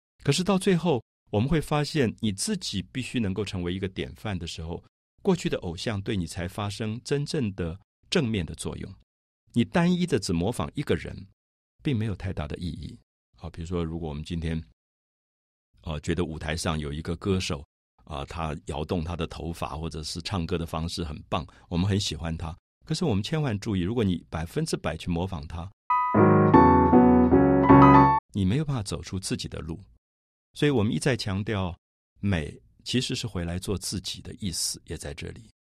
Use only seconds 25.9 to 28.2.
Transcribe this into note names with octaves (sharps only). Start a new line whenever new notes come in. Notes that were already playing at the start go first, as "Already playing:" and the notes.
Already playing: B5 D#6
G#2 D#3 F#3
E2 C#3 F#3 B3 A5 C#6
E2 C#3 F#3 B3
C#2 C#3 F#3 C#4
B5
C#2 C#3 F#3 C#4 A5 C#6
B5 D#6
A5 C#6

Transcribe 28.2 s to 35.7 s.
你没有办法走出自己的路。所以我们一再强调，美其实是回来做自己的意思，也在这里